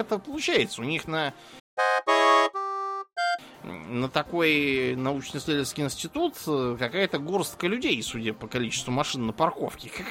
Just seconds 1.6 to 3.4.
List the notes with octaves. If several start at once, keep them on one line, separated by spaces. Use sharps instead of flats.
C5 D#5 F#5 G#5
E4 G#4 C#5 D#5 C#6 D#6
G4
F5 G6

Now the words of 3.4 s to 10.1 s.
на такой научно-исследовательский институт какая-то горстка людей, судя по количеству машин на парковке. Как